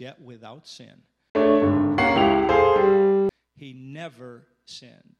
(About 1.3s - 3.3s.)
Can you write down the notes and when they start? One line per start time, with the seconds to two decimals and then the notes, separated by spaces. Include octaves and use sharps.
1.35 A3 D4 C#5
1.61 G#1 D3
1.98 A#3 C#4 F#5 C#6 C7
2.15 C#2 E4 G4 F#5 F7
2.49 G#4 A4 C5 F5
2.76 G3